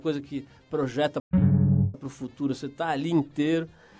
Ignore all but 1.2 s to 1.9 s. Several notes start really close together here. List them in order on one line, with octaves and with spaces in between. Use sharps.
F#3 G2 C#3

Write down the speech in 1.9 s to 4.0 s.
para o futuro, você está ali inteiro.